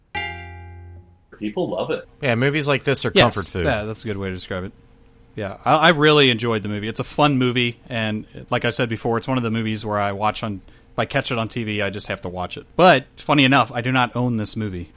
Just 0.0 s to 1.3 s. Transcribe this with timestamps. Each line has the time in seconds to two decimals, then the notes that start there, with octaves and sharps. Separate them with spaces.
0.15 F2 G4 F5 G#5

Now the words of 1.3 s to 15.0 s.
People love it. Yeah, movies like this are Yes, comfort food. Yeah, that's a good way to describe it. Yeah, I, I really enjoyed the movie. It's a fun movie, and like I said before, it's one of the movies where I watch on. If I catch it on TV, I just have to watch it. But funny enough, I do not own this movie.